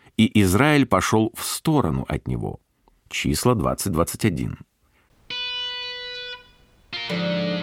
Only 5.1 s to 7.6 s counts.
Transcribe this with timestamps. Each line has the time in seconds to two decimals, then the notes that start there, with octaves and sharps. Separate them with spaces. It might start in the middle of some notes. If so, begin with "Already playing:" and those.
5.31 B4
6.93 F4 A#4
7.10 G#2 D3 F3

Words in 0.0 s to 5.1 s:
И Израиль пошел в сторону от него. Числа 20-21.